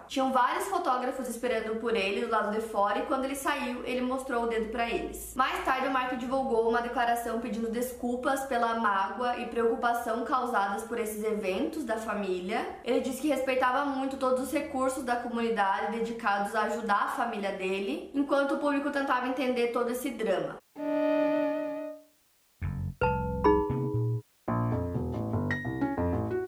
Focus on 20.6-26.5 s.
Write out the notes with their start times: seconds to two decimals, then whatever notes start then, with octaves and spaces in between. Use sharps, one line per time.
20.80 D4 D#5
22.62 F#1 F2
23.01 F1 C2 B4 A5
23.44 D#4 G#4 B5
23.70 C3 A#3 B3
23.94 A#2
24.48 A#1
24.72 F2
24.94 E1
25.14 A1
25.33 G1
25.51 A#6
25.65 C2
25.81 C#4
25.97 F2
26.12 A1
26.31 F#4